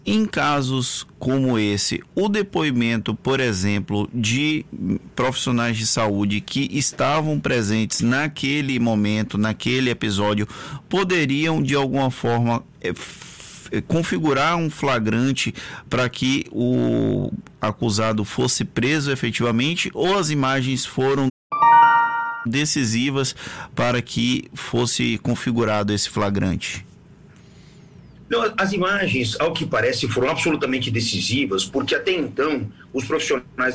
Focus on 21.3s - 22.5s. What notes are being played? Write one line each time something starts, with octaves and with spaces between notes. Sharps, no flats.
D6
A#5
F#6
F6